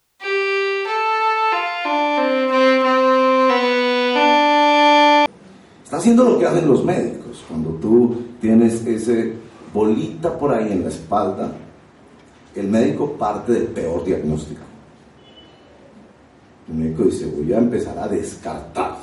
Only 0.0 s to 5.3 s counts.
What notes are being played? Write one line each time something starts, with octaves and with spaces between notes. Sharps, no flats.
G4
A4
F4
D4
C4
C4
C4
B3
D4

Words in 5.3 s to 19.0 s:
Está haciendo lo que hacen los médicos. Cuando tú tienes ese bolita por ahí en la espalda, el médico parte del peor diagnóstico. El médico dice, voy a empezar a descartar.